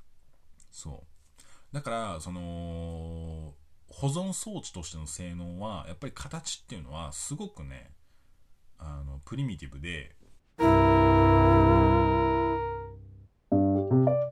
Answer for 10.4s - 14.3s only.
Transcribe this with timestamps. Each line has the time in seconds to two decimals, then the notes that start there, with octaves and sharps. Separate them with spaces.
10.60 C2 G2 E4 A#4
13.52 G2
13.75 G4
13.91 C3
14.07 D5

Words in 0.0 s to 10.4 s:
そう。だから、その、保存装置としての性能はやっぱり形っていうのはすごくねあのプリミティブで